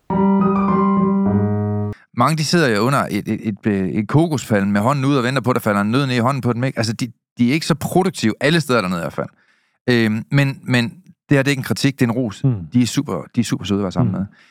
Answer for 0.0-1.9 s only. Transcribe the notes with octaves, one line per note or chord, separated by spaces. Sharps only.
G3 A#5
G3 D#6
D6
G3 C6
G3
G#2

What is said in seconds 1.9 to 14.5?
mange de sidder jo under et, et, et, et, et kokosfald med hånden ud og venter på, at der falder en nød ned i hånden på dem. Ikke? Altså, de, de er ikke så produktive alle steder dernede i hvert fald. Øh, men, men det her det er ikke en kritik, det er en ros. Mm. De er super, de er super søde at være sammen Mm. med.